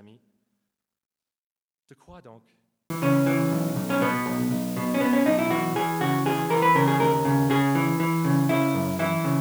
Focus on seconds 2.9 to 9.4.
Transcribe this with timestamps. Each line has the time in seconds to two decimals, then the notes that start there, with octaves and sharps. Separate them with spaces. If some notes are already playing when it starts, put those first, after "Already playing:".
Already playing: E3
3.02 C#3 C#4
3.26 E3
3.51 B1
3.76 B1
3.90 C#4
4.01 B2 B3
4.26 B1
4.51 B1
4.77 B2
4.94 C#4
5.00 B2 B3
5.13 C#4
5.26 B1 D#4
5.38 E4
5.51 E3 F#4
5.76 E3 G#4
6.01 C#3 F#4
6.26 E3 G#4
6.50 E3 A#4
6.62 B4
6.75 C#3 A#4
6.88 G#4
7.00 D#2 A#4
7.25 C#3
7.50 C#3 G#4
7.75 E3
8.00 E3
8.25 C#3
8.49 C#3 E4
8.75 F#2
8.99 E3 E4
9.24 C#3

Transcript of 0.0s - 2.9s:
amis. De quoi donc